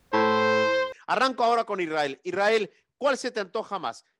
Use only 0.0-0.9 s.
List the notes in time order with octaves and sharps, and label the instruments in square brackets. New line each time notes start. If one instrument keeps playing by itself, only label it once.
[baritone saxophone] A2 [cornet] C5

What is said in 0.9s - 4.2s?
Arranco ahora con Israel. Israel, ¿cuál se te antoja más?